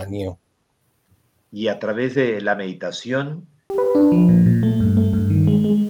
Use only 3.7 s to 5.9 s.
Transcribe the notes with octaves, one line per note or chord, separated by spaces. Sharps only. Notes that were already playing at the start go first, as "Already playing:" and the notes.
Already playing: G4
B4
D4
F3
A#2
A#2
A3
G2
A3
G2
D#3
G#3
G#3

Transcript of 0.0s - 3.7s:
new. Y a través de la meditación